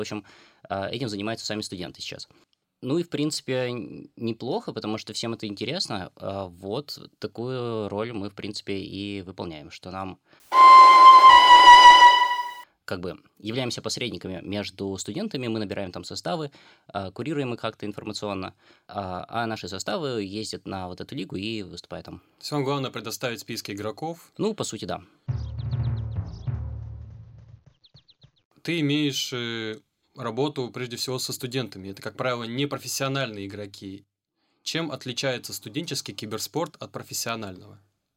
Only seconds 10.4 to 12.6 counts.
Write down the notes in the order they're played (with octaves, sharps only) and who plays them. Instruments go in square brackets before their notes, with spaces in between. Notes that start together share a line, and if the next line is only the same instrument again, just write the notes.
[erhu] C6
B5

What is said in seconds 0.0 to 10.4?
В общем, этим занимаются сами студенты сейчас. Ну и, в принципе, неплохо, потому что всем это интересно. А вот такую роль мы, в принципе, и выполняем, что нам